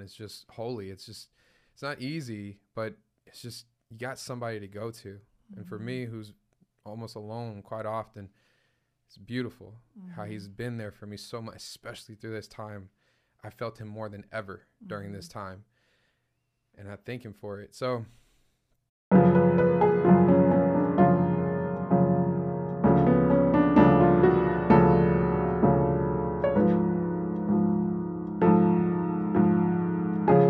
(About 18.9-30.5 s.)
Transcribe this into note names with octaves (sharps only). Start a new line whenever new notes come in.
F#2 C#3 F3 B4
B4
B4
G#4
F#2 C#3 F3 F4
C#4
C#4
D4
F#2 C#3 F3 F4
F#2 C#3 F3
D2 C#3 F3 C#4
B3
C#4
D4
D2 C#3 F3 D4
F4
F#4
D2 C#3 F3 A4
D2 C#3 F3
C#5
G#2 F3 B4
G#2 F3
G#2 F3 A4
G#2 F3
C#3 F3 G#4